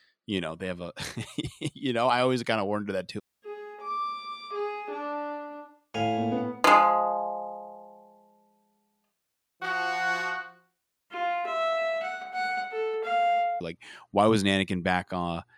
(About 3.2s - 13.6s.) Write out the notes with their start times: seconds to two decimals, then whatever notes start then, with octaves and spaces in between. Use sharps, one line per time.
3.44 G#4
3.82 D6
4.54 G#4
4.91 D4
5.94 A2 F5 G#5
6.18 A#2
6.32 B3
6.64 F3 G#3
9.62 F3 F#4
11.11 F4
11.46 E5
12.03 F#5
12.33 F#5
12.71 A4
13.04 F5